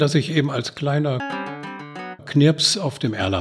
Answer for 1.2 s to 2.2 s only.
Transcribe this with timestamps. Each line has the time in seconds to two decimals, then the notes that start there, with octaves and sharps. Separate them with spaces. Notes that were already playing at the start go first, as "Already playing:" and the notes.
Already playing: C#4
1.30 G3 C4
1.46 D3
1.63 G3 C4
1.79 D3
1.95 F#3 B3